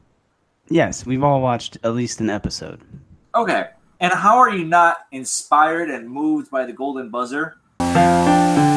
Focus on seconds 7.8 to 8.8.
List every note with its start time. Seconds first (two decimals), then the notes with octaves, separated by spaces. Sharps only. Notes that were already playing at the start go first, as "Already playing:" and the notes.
Already playing: F2
7.95 F3 F5
8.26 D4 G5
8.56 D3 G5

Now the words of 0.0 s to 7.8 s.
Yes, we've all watched at least an episode. Okay. And how are you not inspired and moved by the golden buzzer